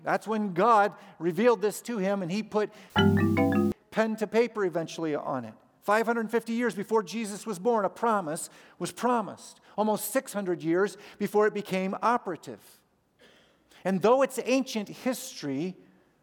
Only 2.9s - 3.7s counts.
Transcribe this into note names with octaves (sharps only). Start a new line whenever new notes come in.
G2 E3 G3 G#3 B3 G4
A3 A#3 E4
C#4 B4 E5 G5
G#3 F4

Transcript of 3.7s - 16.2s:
pen to paper eventually on it. 550 years before Jesus was born, a promise was promised. Almost 600 years before it became operative. And though it's ancient history,